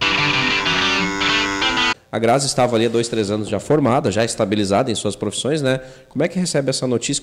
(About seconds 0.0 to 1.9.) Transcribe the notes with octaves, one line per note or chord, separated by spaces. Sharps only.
G2 E3
D3
C3
D3
F#2 E3
G3
G2
A3
A2 C4
B3